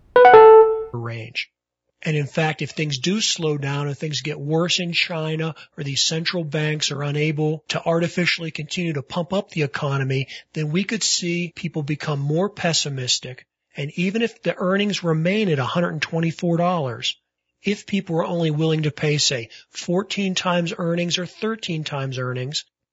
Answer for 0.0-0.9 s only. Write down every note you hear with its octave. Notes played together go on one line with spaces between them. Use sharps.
B4
F#5
A4